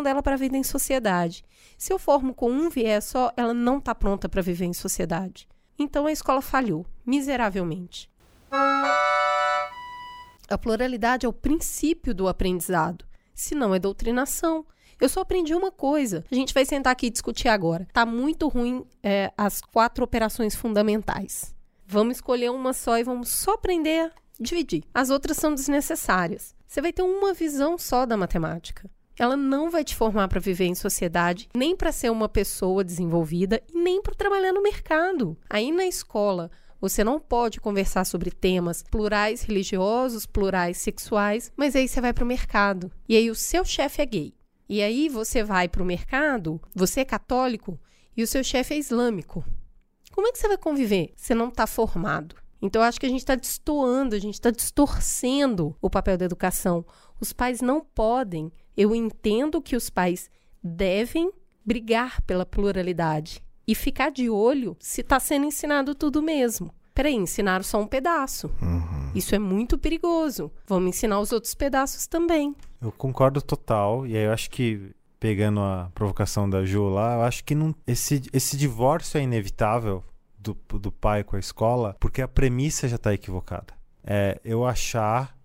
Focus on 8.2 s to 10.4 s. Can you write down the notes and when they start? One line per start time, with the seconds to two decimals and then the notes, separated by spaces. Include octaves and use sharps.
8.53 C#4 C#5 E6
8.83 D5 F#5 B5 D6 E6 F#6
9.71 B5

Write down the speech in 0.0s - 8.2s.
dela para a vida em sociedade. Se eu formo com um viés só, ela não está pronta para viver em sociedade. Então a escola falhou, miseravelmente.